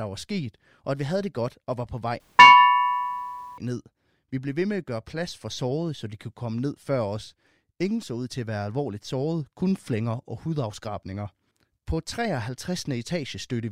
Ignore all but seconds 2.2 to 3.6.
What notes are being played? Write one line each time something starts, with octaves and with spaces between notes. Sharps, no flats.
B5 C#6 A6 C#7 F7